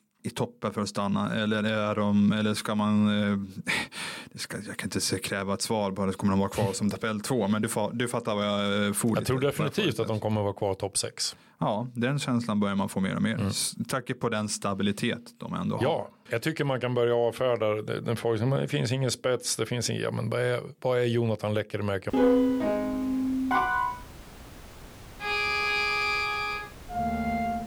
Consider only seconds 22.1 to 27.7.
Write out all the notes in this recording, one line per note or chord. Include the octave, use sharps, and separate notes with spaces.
C4 G#4 B4
G#3 D#4
F#5 B5 C6 D6 F#6
G#4 D6
D#2 A3 F5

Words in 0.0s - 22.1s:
i toppen för att stanna eller, är de, eller ska man, eh, ska, jag kan inte kräva ett svar på det, kommer de vara kvar som tabell två, men du, du fattar vad jag eh, for Jag tror definitivt att de kommer vara kvar topp 6. Ja, den känslan börjar man få mer och mer. Mm. Tack på den stabilitet de ändå har. Ja, jag tycker man kan börja avfärda den frågan. Det finns ingen spets, det finns ingen, ja, men vad är, vad är Jonathan Läckermäki